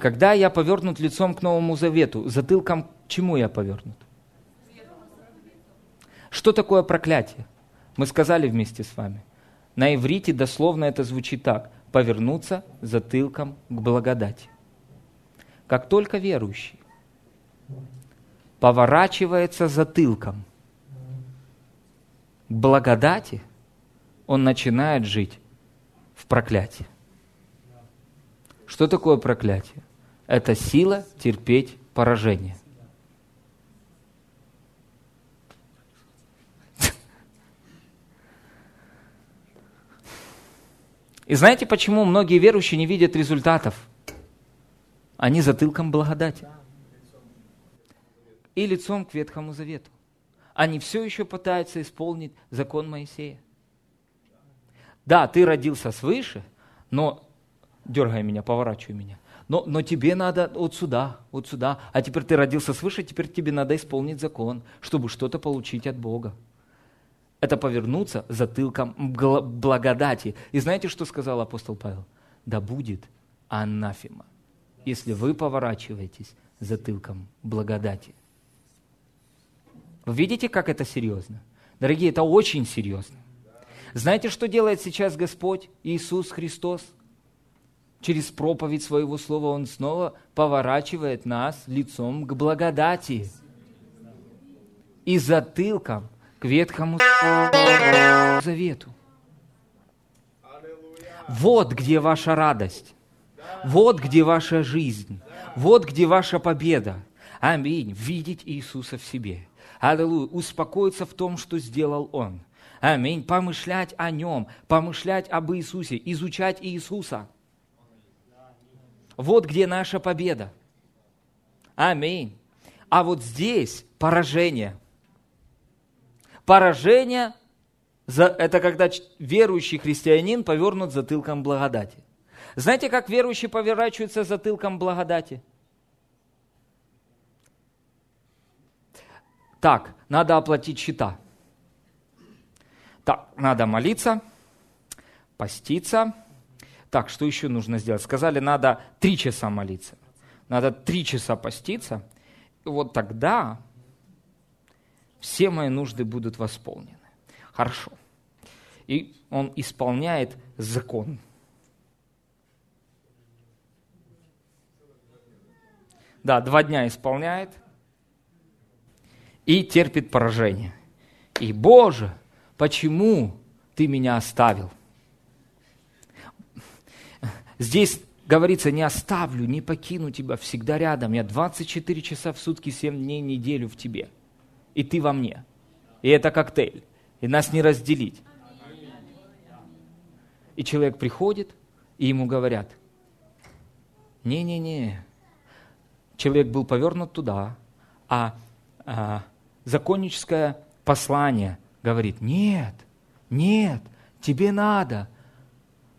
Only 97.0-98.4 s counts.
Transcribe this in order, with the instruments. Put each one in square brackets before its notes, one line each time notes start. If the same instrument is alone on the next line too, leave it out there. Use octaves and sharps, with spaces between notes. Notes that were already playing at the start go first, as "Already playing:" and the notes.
Already playing: [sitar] B3
[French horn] E3
[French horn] D#3 [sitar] C#4
[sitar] B3
[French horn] C#3 [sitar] A#3
[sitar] B3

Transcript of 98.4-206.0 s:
Завету. Вот где ваша радость. Вот где ваша жизнь. Вот где ваша победа. Аминь. Видеть Иисуса в себе. Аллилуйя. Успокоиться в том, что сделал Он. Аминь. Помышлять о Нем. Помышлять об Иисусе. Изучать Иисуса. Вот где наша победа. Аминь. А вот здесь поражение. Поражение это когда верующий христианин повернут затылком благодати. Знаете, как верующий поворачивается затылком благодати? Так, надо оплатить счета. Так, надо молиться, поститься. Так, что еще нужно сделать? Сказали, надо три часа молиться. Надо три часа поститься. И вот тогда все мои нужды будут восполнены. Хорошо. И он исполняет закон. Да, два дня исполняет и терпит поражение. И, Боже, почему ты меня оставил? Здесь говорится, не оставлю, не покину тебя, всегда рядом. Я 24 часа в сутки, 7 дней, неделю в тебе. И ты во мне. И это коктейль и нас не разделить. И человек приходит, и ему говорят, не-не-не, человек был повернут туда, а, а законническое послание говорит, нет, нет, тебе надо